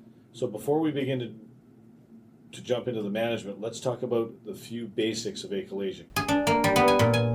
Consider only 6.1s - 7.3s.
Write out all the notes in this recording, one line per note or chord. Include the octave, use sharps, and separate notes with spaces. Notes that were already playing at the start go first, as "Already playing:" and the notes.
G#4
D4
A#3
G3
B3
G#5
A#2
G#5